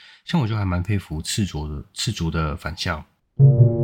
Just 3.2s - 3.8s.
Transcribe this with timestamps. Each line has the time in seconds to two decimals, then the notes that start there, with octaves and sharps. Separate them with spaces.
3.39 A#2 C#3
3.58 B2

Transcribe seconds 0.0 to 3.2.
像我就还蛮佩服赤足的赤足的返校